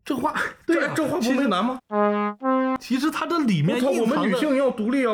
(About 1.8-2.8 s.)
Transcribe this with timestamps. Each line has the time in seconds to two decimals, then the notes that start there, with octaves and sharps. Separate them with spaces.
1.93 G#3
2.44 C4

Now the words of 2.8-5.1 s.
其实它这里面我操，我们女性要独立啊！